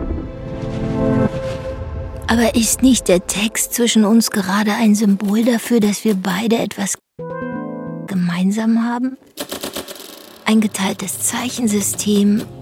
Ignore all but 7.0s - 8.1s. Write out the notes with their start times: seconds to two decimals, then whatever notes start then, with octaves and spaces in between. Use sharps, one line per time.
7.19 E3 B4
7.30 C5
7.42 B3 B4
7.52 A3 D4
7.87 E3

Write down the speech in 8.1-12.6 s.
gemeinsam haben? Ein geteiltes Zeichensystem,